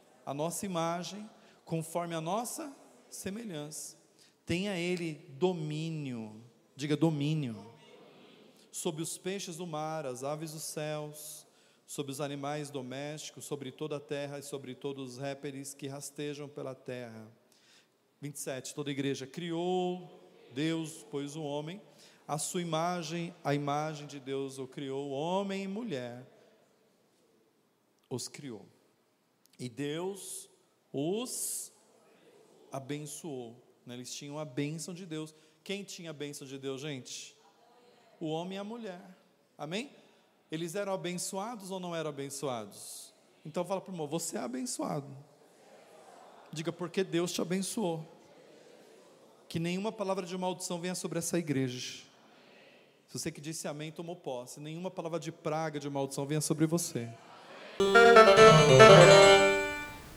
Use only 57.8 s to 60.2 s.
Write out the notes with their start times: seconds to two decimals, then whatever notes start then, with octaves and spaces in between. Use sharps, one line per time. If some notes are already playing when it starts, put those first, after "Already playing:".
Already playing: G3
57.95 A#3
58.05 A#3
58.16 A3
58.27 G3
58.37 D3 A3
58.47 D#3
58.58 D3
58.69 C3
58.79 D3 A3
58.89 D#3 G3
58.97 F3
59.01 D4
59.05 G3
59.11 D#4
59.22 D4